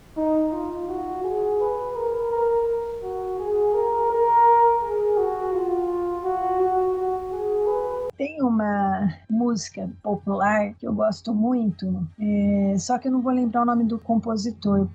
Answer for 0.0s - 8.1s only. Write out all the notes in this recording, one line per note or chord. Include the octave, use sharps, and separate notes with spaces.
D#4
F4
F#4
G#4
B4
A#4
A#4
F#4
G#4
A#4
A#4
G#4
F#4
F4
F#4
F#4
F#4
G#4
B4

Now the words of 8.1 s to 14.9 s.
Tem uma uma música popular que eu gosto muito, é, só que eu não vou lembrar o nome do compositor.